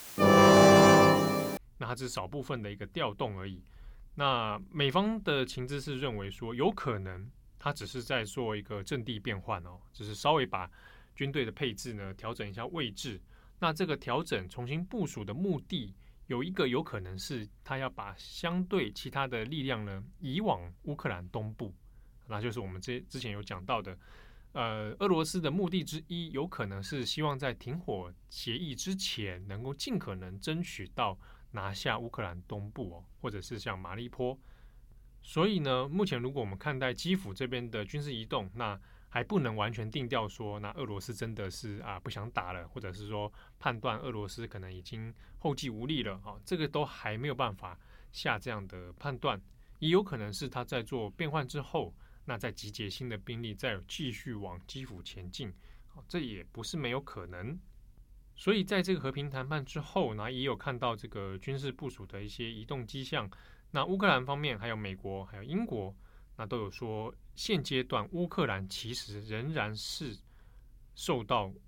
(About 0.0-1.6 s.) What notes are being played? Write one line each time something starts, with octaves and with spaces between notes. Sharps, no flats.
G#1 G2 E3 G3 C4 D5